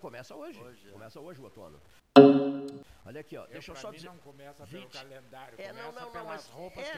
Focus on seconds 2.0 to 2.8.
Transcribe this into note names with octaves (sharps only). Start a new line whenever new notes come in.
C#3